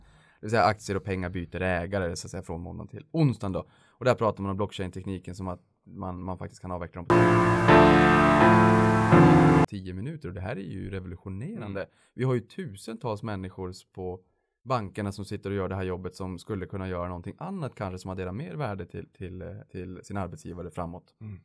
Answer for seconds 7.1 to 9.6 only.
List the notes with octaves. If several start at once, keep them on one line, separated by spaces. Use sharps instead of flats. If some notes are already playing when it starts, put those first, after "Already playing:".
Already playing: A#1 A2 F3
D2 D3 F3 A3
A2 F3 A3
F1 D#2 D3 F3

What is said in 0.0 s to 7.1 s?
Det vill säga aktier och pengar byter ägare så att säga från måndagen till onsdagen då. Och där pratar man om blockchain-tekniken som att man, man faktiskt kan avveckla dem på